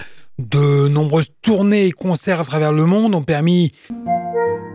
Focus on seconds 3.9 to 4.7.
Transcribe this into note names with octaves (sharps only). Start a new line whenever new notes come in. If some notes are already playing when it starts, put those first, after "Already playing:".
Already playing: A#3
F3 F5
A#4
G#2